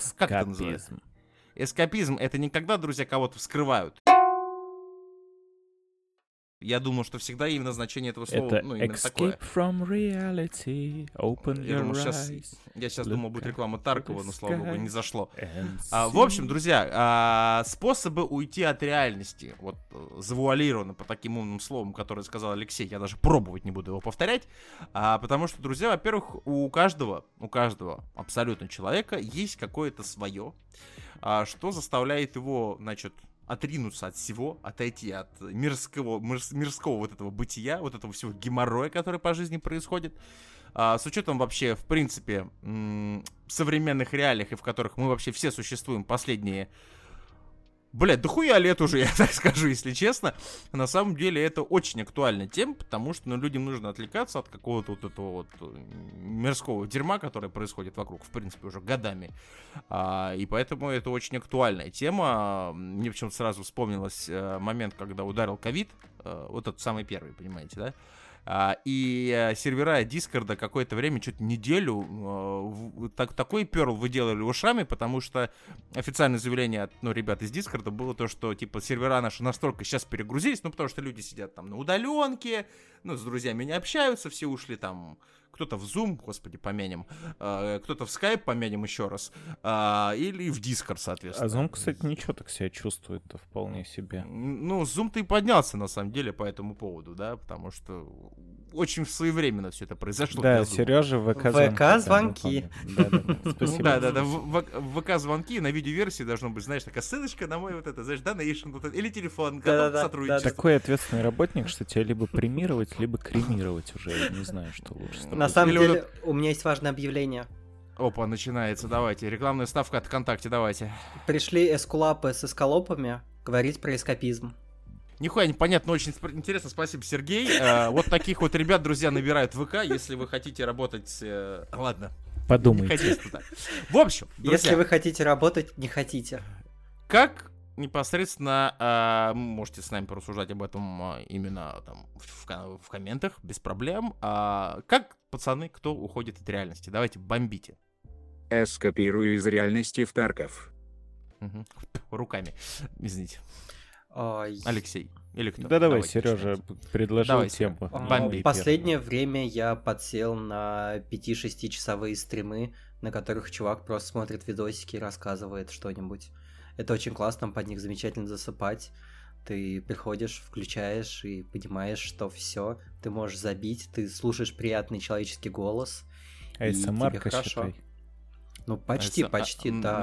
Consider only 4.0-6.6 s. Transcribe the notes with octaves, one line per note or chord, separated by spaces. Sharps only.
F4 F#4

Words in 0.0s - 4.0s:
Как это называется? Эскапизм. Это не когда, друзья, кого-то вскрывают.